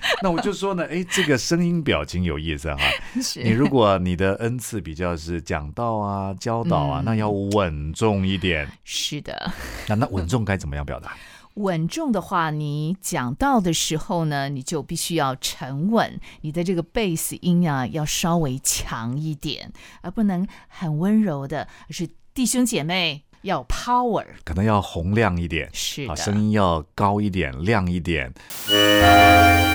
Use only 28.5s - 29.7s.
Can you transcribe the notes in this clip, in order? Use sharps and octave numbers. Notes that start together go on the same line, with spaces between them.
G#2 F#6
F2 F5 G5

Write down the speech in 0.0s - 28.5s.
那我就说呢，哎，这个声音表情有意思哈。你如果你的恩赐比较是讲道啊、教导啊，那要稳重一点。是的。那那稳重该怎么样表达？稳重的话，你讲到的时候呢，你就必须要沉稳，你的这个贝斯音啊要稍微强一点，而不能很温柔的，而是弟兄姐妹要 power，可能要洪亮一点，是啊，声音要高一点、亮一点，